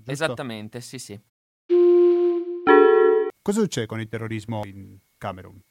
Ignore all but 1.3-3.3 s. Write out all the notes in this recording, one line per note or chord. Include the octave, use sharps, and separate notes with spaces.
F4
D4 F#4 G#4 A4